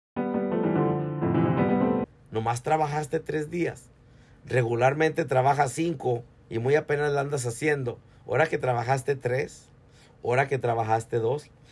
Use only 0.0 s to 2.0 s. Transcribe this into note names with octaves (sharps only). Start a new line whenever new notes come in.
G3 B3
G3 B3
F3 A3
E3 G3
D3 F3
F2 A2
C3 E3
C3 E3
G3 B3
G3 B3
A3 C4